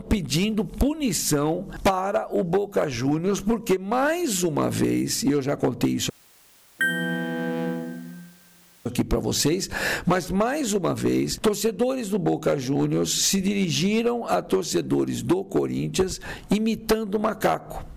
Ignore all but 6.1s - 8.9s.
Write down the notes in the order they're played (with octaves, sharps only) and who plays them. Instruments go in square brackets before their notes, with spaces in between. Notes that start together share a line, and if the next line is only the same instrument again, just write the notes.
[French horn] E3 [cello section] F3 [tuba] B3 [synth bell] G6 A#6 G7